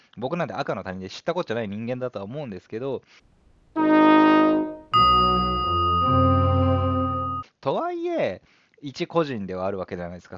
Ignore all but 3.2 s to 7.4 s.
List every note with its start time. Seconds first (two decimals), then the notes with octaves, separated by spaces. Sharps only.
3.77 G#1 D#4
4.94 B1 F#3 D#6
5.64 F2
6.04 F#2 C3 C4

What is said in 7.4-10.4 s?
とはいえ、一個人ではあるわけじゃないですか。